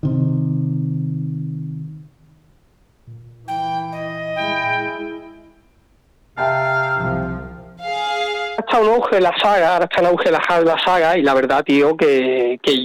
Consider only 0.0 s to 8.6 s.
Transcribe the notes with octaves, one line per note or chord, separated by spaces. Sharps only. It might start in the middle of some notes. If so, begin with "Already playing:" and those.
C3 D#3
A#2
E3 G5
D#5
G#3 E4 G5
C3 E5 F5 G5 A5
C2 F3
G#4 F5